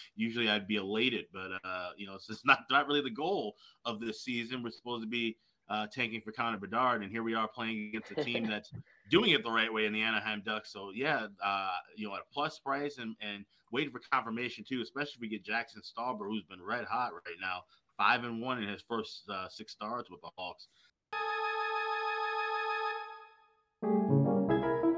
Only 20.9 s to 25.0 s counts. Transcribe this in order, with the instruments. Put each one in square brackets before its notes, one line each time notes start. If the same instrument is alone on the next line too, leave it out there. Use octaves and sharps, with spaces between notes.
[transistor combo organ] A4 G#5 D#6
[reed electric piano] G3 A3 G4 G#4
A2 C#3
G3 A#3 C#4
C2 E4 G#4 E5 G#6
A#4 B5
E4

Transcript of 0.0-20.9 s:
Usually, I'd be elated, but uh, you know, it's just not not really the goal of this season. We're supposed to be uh, tanking for Connor Bedard, and here we are playing against a team that's doing it the right way in the Anaheim Ducks. So yeah, uh, you know, at a plus price and and waiting for confirmation too, especially if we get Jaxson Stauber, who's been red hot right now, five and one in his first uh, six starts with the Hawks